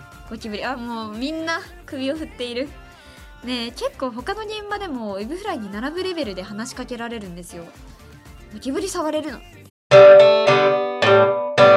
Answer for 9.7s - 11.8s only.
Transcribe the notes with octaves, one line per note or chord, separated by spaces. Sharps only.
D3 G3 B3
A3
D3 G3 B3
A2 G3
A2 G3 B3 D4